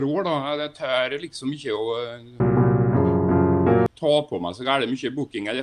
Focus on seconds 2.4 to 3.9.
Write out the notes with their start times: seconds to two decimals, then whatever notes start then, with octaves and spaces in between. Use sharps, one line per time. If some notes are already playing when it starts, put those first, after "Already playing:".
Already playing: C2 A#2 F#3
2.56 C2 A#2 F#3
2.93 F#2 C#3 F3
3.29 F#2 C#3 F3
3.66 A#2 F#3 A#3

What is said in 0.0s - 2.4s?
rår. da. Jeg tør liksom ikke å eh,